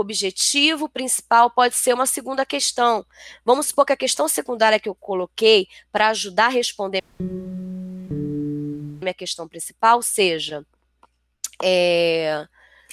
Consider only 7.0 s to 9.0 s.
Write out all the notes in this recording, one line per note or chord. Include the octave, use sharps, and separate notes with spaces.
F#3
D3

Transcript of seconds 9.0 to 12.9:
minha questão principal seja é,